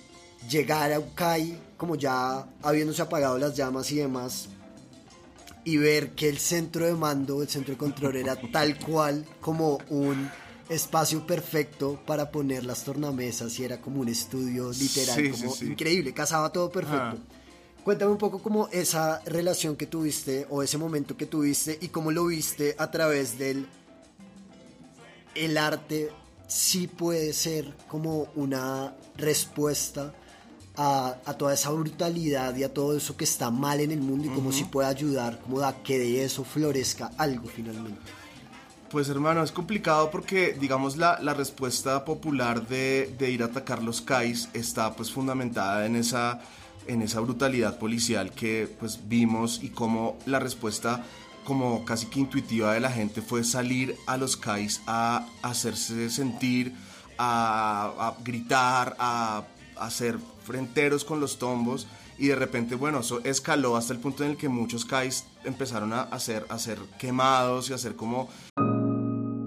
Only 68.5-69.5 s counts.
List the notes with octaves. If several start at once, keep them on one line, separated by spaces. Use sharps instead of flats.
A#2 G#3 C#4 D#6